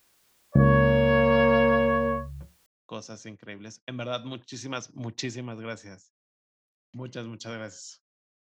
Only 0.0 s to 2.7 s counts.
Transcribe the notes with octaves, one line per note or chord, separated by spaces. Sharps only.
C#2 A#3 C#5